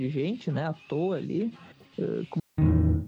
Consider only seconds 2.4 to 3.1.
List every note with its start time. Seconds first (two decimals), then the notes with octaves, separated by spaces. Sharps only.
2.58 D#3
2.62 E2
2.65 A2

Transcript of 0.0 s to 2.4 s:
de gente, né? À toa ali. eh, Com